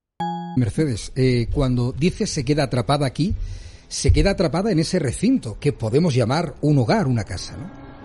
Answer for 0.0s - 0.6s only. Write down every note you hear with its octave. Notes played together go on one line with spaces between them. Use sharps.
F3 G#5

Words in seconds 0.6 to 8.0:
Mercedes, eh, cuando dices se queda atrapada aquí, se queda atrapada en ese recinto que podemos llamar un hogar, una casa, ¿no?